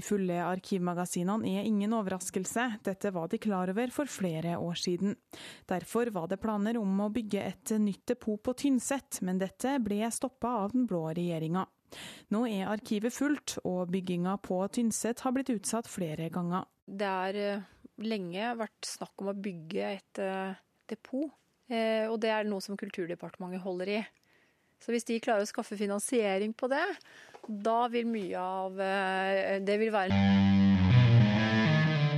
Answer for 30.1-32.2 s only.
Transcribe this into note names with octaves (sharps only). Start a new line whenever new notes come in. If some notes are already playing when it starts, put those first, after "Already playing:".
Already playing: G2
F#2
B2
A#2
G#2
A2
D#3
D#3
D3